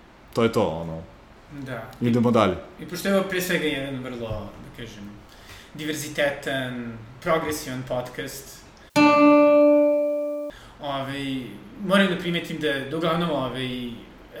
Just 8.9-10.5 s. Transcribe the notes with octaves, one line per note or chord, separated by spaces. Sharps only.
D4